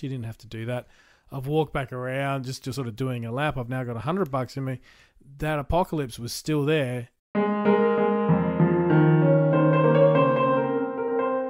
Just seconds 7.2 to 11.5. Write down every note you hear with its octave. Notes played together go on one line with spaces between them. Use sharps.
G#3
G#3 A#4
G#3
F2
F3
D#3
C#4
D#3 C5
C5
A#3
C#5
C#3 C5
C5
C4
A#4
C4
A#4
C4
C5